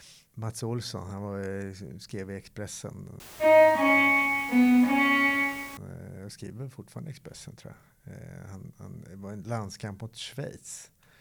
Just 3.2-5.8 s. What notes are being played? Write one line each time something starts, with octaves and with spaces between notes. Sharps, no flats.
D#4
C#4
B3
C#4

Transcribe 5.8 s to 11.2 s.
Eh, jag skriver fortfarande Expressen tror jag. Eh, han, han, det var en landskamp mot Schweiz.